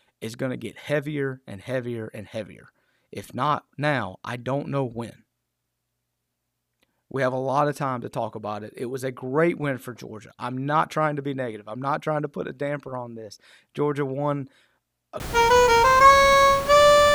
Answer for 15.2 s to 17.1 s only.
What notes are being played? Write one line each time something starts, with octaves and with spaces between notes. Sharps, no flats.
A#4
B4
A#4
C5
C#5
D5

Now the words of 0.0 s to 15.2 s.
is going to get heavier and heavier and heavier. If not now, I don't know when. We have a lot of time to talk about it. It was a great win for Georgia. I'm not trying to be negative. I'm not trying to put a damper on this. Georgia won a